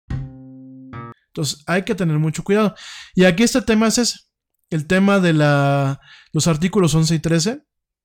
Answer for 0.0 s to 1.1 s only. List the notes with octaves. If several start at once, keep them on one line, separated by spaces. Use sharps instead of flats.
C3
A#2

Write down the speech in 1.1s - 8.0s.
Entonces hay que tener mucho cuidado. Y aquí este tema es ese. El tema de la, los artículos 11 y 13.